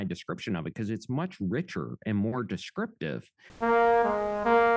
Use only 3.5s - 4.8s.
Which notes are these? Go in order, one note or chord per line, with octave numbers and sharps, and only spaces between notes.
A#3
G#3
A#3